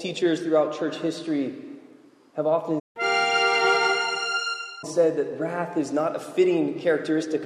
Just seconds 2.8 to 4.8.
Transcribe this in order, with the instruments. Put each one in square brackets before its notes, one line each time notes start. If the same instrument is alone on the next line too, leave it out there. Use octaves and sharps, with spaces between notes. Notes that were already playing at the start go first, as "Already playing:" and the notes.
[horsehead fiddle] G4 A#4 [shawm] F5 [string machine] F6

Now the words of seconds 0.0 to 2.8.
teachers throughout church history have often